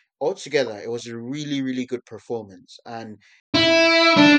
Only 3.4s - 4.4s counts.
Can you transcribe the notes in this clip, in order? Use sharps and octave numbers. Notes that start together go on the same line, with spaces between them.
E4
D4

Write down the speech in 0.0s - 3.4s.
altogether, it was a really, really good performance. And